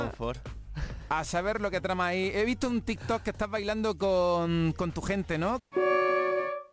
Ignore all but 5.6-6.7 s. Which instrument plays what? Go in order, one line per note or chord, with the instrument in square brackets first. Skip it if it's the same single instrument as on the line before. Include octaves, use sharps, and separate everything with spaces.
[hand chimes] F#4 [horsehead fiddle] C#5 D5